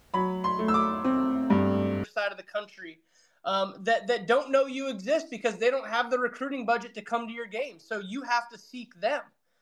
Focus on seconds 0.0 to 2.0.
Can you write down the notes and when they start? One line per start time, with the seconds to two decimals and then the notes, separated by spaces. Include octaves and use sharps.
0.14 F#3 B5
0.44 C6
0.59 A3
0.68 E6
0.74 D6
1.04 C4
1.50 G2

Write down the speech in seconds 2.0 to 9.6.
side of the country um, that that don't know you exist because they don't have the recruiting budget to come to your game. So you have to seek them.